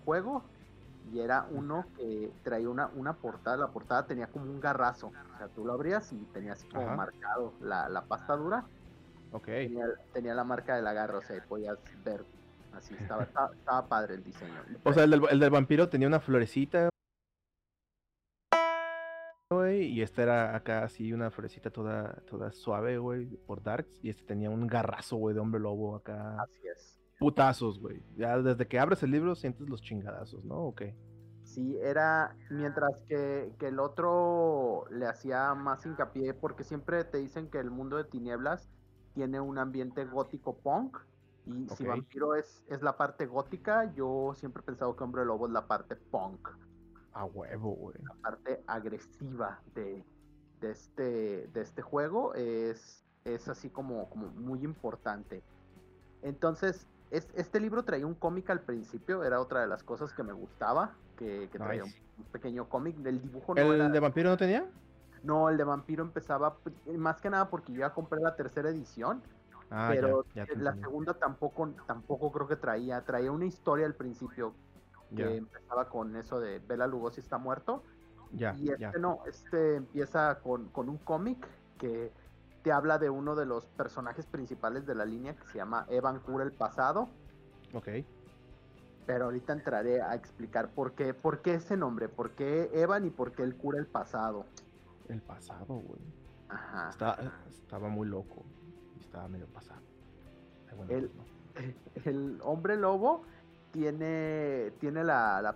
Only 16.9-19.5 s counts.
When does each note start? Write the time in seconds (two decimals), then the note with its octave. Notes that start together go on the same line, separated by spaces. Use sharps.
18.53 E4